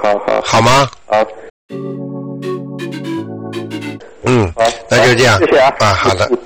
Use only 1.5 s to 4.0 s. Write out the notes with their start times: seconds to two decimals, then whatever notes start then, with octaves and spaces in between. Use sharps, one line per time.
1.70 C#3 F#3 A3 C#4 G4
2.43 F#4
2.79 F4
2.92 D#4
3.04 E4
3.16 A2 E3 A3 C#4 F#4
3.53 F4
3.71 D#4
3.81 D4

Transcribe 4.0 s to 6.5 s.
嗯。好。那就这样。谢谢啊。啊，好的。